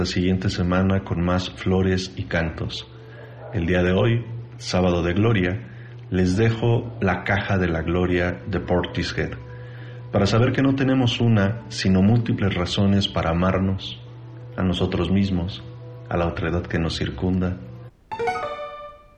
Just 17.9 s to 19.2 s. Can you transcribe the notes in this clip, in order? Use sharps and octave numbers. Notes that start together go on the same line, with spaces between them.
A5
A#4
F#5
D#6
D5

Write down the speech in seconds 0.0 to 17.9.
la siguiente semana con más flores y cantos. El día de hoy, sábado de gloria, les dejo la caja de la gloria de Portishead, para saber que no tenemos una, sino múltiples razones para amarnos, a nosotros mismos, a la otredad que nos circunda,